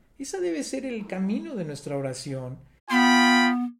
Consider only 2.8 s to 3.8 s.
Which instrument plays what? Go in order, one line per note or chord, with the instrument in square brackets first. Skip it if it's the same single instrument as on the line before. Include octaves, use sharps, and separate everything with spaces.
[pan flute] B3 [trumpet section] F4 G5 B5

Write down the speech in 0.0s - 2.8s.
Esa debe ser el camino de nuestra oración.